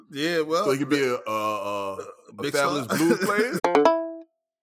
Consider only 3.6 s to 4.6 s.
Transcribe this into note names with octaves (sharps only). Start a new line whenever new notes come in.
F3
D3
E4